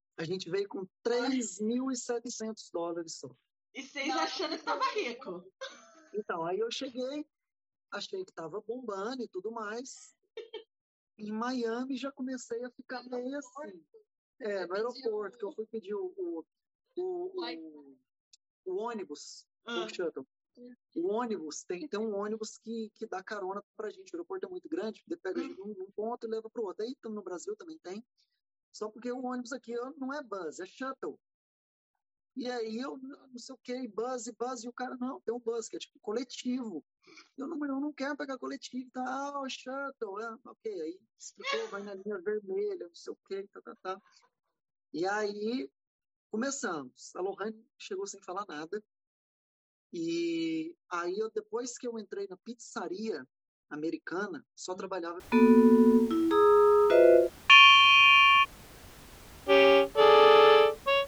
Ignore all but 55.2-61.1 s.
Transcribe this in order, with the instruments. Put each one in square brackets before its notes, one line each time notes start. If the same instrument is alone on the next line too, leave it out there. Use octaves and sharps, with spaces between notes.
[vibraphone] A#3 B3 F#4 A4
E4
G#4 A#5 D#6 E6
F4 F#4 B4 C5 D#5 E5
[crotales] C#6 A6 D7 D#7 F7 G7
[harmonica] C#4 G4
G#4 A4 D5
C#5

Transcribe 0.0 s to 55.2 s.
A gente veio com 3.700 dólares só. E vocês Não. achando que tava rico. Então, aí eu cheguei, achei que estava bombando e tudo mais. Em Miami já comecei a ficar meio assim. É, no aeroporto, que eu fui pedir o, o, o, o, o ônibus, Ah, o shuttle. O ônibus, tem, tem um ônibus que, que dá carona pra gente. O aeroporto é muito grande, ele pega a gente num, num ponto e leva pro outro. Aí no Brasil também tem. Só porque o ônibus aqui não é bus, é shuttle. E aí eu não sei o que, bus e bus, e o cara, não, tem um bus, que é tipo coletivo. Eu não, eu não quero pegar coletivo, tá? Ah, o shuttle, é, ok. Aí explicou, vai na linha vermelha, não sei o que, tá, tá, tá. E aí começamos. A Lohane chegou sem falar nada. E aí eu, depois que eu entrei na pizzaria americana, só trabalhava